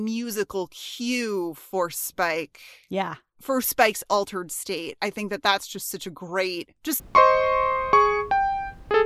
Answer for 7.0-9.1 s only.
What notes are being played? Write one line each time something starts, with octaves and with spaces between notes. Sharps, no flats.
C5 D#5 C6 C#6
G#4 C#6
G5
G#4 A4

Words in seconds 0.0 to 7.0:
musical cue for Spike yeah, for Spike's altered state. I think that that's just such a great, just